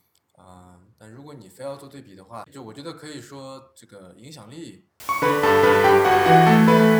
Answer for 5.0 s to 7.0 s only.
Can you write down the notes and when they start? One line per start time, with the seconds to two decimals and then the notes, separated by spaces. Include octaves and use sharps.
5.09 C#6
5.22 D3 B4 B5
5.43 G2 A4 A5
5.63 G2 B4 B5
5.84 G2 G4 G5
6.05 G1 F#4 F#5
6.26 E3 F#4 F#5
6.46 A3 A4 A5
6.68 A3 B4 B5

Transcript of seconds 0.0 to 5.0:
啊、但如果你非要做对比的话，就我觉得可以说这个影响力，